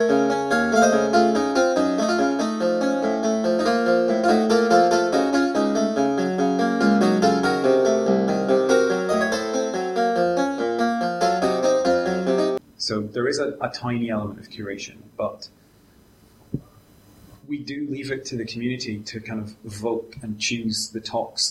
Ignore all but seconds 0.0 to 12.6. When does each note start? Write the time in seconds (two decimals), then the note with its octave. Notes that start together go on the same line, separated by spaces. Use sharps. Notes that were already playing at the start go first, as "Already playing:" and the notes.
Already playing: A3 A#4 C#5
0.09 C#3
0.30 C#4
0.51 D#2 C#5 F5
0.72 A3 F5
0.82 C5 D#5
0.93 C#3
1.13 A3 F4
1.35 C#3 D#4
1.55 C4 F4
1.76 F#2 D#4
1.98 A3 D#4
2.09 F4
2.19 C#3
2.39 A3 D#4
2.61 F3
2.81 C#4
3.03 A2
3.23 A3
3.44 F3
3.59 D#4
3.65 A#3 F4
3.86 F3
4.08 A2
4.24 F4
4.28 A2 D#4 F#4
4.50 A#3 F4 A4
4.70 F3 F4 A4
4.91 A3 F4 A4
5.13 C#3 D#4 F#4
5.33 C#4 F4
5.55 C#2 D#4
5.75 A3
5.96 C#3
6.18 F#3
6.39 C#3
6.59 A#3
6.81 C#2 F4
7.01 F#3 D#4 F#4
7.22 C#3 F4 A4
7.43 D#3 F#4 A#4
7.64 C3
7.85 A3
8.07 C2
8.28 D#3
8.49 C3
8.69 C4 F#4 A#4
8.90 F#3
9.09 A2 D#5
9.21 C#5
9.32 A2 A4 C5
9.54 C4
9.74 F#3
9.96 A#3
10.16 F3
10.37 C#4
10.58 A#2
10.79 A#3
11.01 F3
11.21 F#3 F4 A4
11.42 C3 D#4 F#4
11.63 C4 D#4
11.85 F2 F4
12.06 F#3
12.27 C3
12.38 D#4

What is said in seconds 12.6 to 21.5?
So there is a, a tiny element of curation, but we do leave it to the community to kind of vote and choose the talks